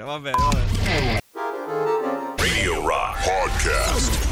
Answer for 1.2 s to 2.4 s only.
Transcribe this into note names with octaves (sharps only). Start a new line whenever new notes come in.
E4 F4 G4 G#4 A#4
D4 C5
D#3 F4 G#4 A4
G4 A4 A5 A#5
C4 C#4 F4 G#4 D5
C5 A#5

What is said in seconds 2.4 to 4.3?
Radio Rock Podcast.